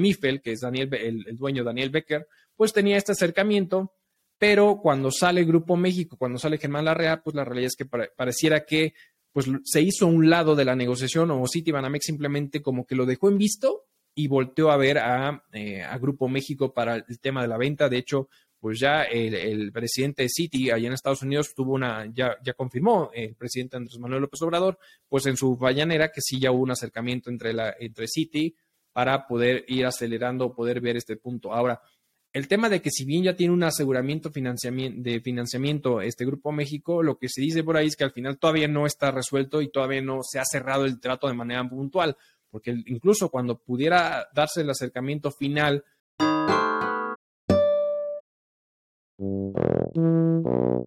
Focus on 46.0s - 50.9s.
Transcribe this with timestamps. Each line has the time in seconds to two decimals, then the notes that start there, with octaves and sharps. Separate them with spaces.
46.20 D#3 C#5 B5 D#6 G#6
46.48 A3 G4 C5 C#6 F6 F#6
46.81 B3
47.50 D5
49.20 G2
49.55 E1
49.96 E3
50.45 B1